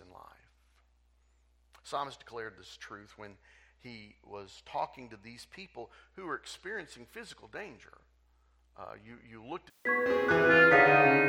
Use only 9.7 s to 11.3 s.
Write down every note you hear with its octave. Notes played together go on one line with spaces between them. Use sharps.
B3 C#6 G#6 B6
C4 G#4
E3 G#4 D6 F#6
F4
D3 D4 D#4 G#4 C#5 F5 B6
C#3